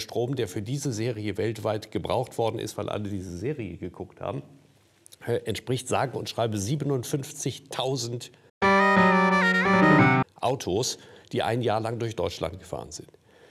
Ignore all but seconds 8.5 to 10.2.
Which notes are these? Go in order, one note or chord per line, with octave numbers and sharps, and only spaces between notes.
G3 D5
D#5
F#3 D#5
D5
D5
A#4
A#4
G3 D5
F#3
D#3 D#5
D3
C3 F#5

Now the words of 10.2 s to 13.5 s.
Autos, die ein Jahr lang durch Deutschland gefahren sind.